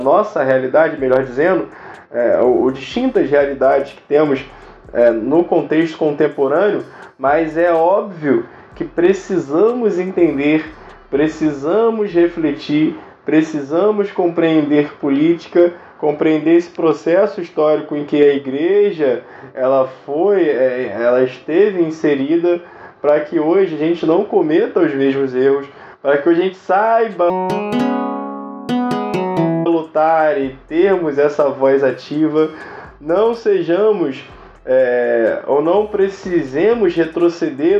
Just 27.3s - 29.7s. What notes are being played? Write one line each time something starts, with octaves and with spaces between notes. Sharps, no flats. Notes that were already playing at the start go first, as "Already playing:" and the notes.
Already playing: F#3
G#3
B3
C#4
B3
G#3
F#3
E3